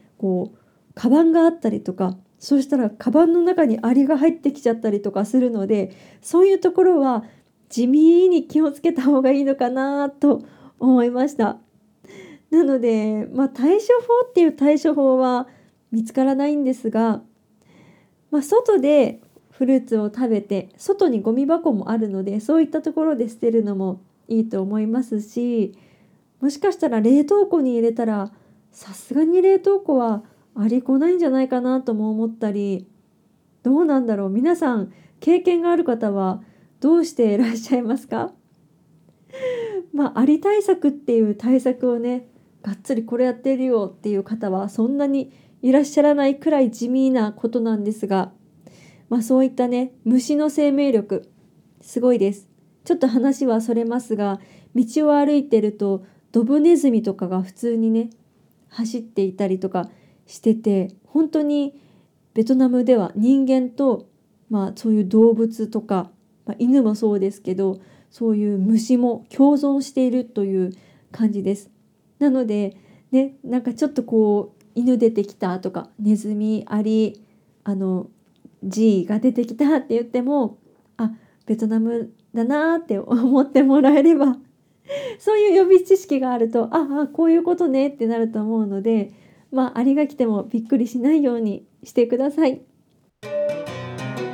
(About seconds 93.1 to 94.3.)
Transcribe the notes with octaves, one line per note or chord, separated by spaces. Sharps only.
G#3 D4
E3 D4
F#2 B2 F3
C3 G#3 D#4
E3 B3 F#4